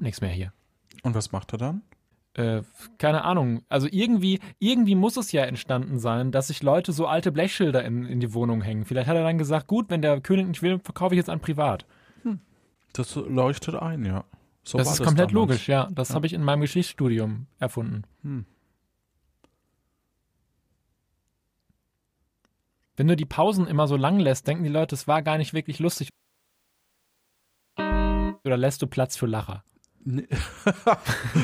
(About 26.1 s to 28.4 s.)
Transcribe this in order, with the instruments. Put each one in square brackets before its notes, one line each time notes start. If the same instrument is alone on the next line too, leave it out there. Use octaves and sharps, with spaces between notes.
[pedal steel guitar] G3 D#4
[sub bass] G1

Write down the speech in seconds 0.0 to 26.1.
nichts mehr hier. Und was macht er dann? äh, keine Ahnung. Also irgendwie, irgendwie muss es ja entstanden sein, dass sich Leute so alte Blechschilder in, in die Wohnung hängen. Vielleicht hat er dann gesagt, gut, wenn der König nicht will, verkaufe ich jetzt an privat. Das leuchtet ein, ja. So das war ist komplett damals. logisch, ja. Das habe ich in meinem Geschichtsstudium erfunden. Hm. Wenn du die Pausen immer so lang lässt, denken die Leute, es war gar nicht wirklich lustig